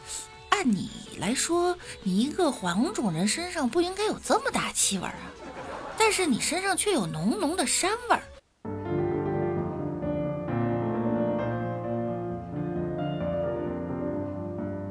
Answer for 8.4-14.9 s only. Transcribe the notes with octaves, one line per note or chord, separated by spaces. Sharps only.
G2 A4
D3 F3 F4
G4
G2 A4
F4
G4
D3 F3
F4
F2 D#4
D3 F3
F2 D4
D3 F3
A#2 C4
D4
F3 D#4
A3
A#2 A#3
D4
F3 D4
D#4
A#2 C5
F3
A#2 D5
F3
F2
D3 F3
F2 D#5
D3 F3 F5
F2 D5
D5
C3 F3 A#4
D4
F2 C4
C3 F3 C4
D4
G2
F3
G2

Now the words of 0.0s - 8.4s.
按你来说，你一个黄种人身上不应该有这么大气味啊。但是你身上却有浓浓的膻味儿，